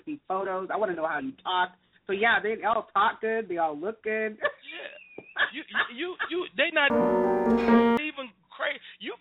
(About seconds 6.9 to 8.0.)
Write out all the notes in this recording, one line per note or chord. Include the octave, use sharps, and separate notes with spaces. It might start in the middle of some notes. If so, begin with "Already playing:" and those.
Already playing: A#3 B3 D4
F#3
G4
A#3
A#3